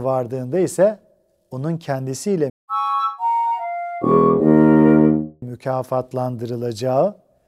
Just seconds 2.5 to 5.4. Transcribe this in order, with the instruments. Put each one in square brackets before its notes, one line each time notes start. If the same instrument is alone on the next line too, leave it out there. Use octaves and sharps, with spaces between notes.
[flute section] G#5 C#6 E6
F#5 A#5
F5
[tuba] E1 [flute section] C#6 D6
[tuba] D#2 [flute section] A#4 D#5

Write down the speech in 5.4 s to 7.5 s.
mükafatlandırılacağı